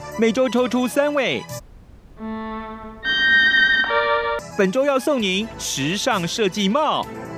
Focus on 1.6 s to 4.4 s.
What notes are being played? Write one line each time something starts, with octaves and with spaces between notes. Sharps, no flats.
A3
G6 A#6
A#4 D5